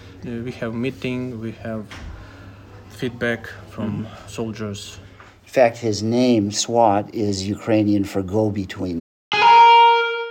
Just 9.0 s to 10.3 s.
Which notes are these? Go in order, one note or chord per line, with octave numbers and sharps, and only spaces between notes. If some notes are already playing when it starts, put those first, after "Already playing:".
G#4
A#4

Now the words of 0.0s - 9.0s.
Uh, we have meeting, we have feedback from mm-hmm. soldiers. In fact, his name, SWAT, is Ukrainian for go between.